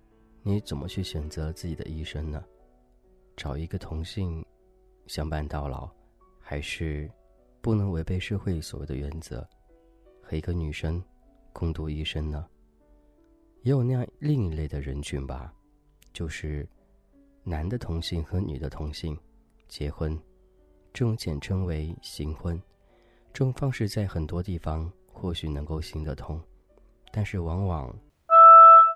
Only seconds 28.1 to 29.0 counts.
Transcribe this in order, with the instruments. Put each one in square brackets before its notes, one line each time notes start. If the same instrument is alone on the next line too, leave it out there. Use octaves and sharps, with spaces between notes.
[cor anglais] E5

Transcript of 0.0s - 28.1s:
你怎么去选择自己的一生呢？找一个同性相伴到老，还是不能违背社会所谓的原则，和一个女生共度一生呢？也有那样另一类的人群吧，就是男的同性和女的同性结婚，这种简称为行婚。这种方式在很多地方或许能够行得通，但是往往